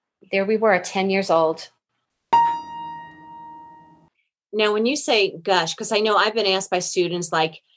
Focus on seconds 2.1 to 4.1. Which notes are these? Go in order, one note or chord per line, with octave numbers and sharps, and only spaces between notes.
A#5